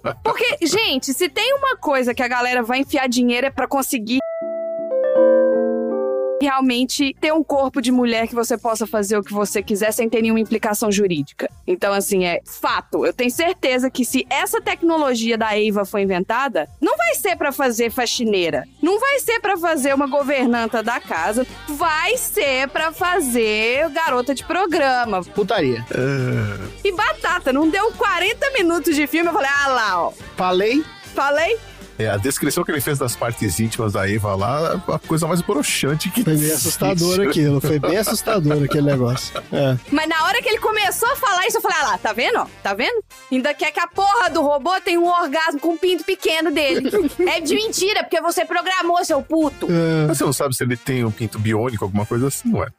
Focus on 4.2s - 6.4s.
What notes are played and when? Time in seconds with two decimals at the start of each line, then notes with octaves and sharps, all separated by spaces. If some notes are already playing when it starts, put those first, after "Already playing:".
Already playing: E5
4.41 A3 D4 F4
4.79 A3 D4 F4
4.91 C5
5.04 D5
5.16 A#3 E4 A4 C5
5.52 A#3 E4 A4
5.89 D4 G4